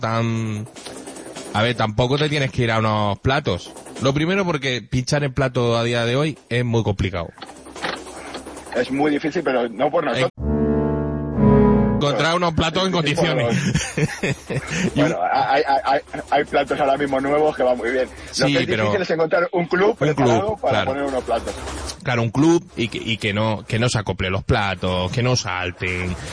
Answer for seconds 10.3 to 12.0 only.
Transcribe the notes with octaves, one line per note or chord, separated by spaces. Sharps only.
D2 A#3
A#1 A2 C#3 G#3 A#3 B3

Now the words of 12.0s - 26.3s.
Encontrar unos platos en condiciones. Bueno, hay, hay, hay, platos ahora mismo nuevos que van muy bien. Lo Sí, que es pero- difícil es encontrar un club Un preparado club, para claro. poner unos platos. claro, un club y que, y que no, que no se acople los platos, que no salten,